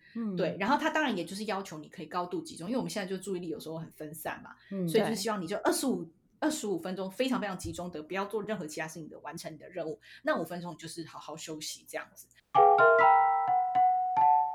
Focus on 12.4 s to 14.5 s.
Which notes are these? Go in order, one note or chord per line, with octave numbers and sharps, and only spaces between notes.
G#4 B4 F5 G5 G#5 D6
A#4 E5 C6 F6
G5 A#5 B5 E6 B6
F#5
F#5
F#5 A5